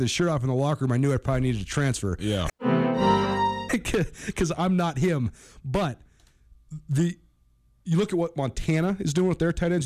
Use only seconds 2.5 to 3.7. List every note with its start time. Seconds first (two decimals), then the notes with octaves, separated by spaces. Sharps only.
2.61 C3 E3 A3 B3 C4
2.98 G1 G3 A#3 C4 A#5 B5
3.29 A#5